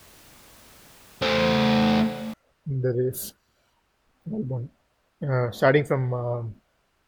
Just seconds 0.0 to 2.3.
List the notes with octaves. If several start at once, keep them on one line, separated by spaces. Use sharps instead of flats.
A3 C5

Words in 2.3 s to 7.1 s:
in the race. Albon, uh, starting from um